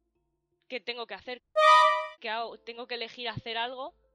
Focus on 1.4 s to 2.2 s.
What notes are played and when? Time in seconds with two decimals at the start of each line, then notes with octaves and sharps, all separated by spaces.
1.57 D#5
1.62 D6
1.67 B5